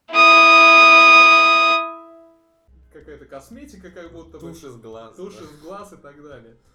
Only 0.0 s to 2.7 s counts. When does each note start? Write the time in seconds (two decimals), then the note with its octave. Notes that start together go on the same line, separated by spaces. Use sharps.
0.13 E4 D#6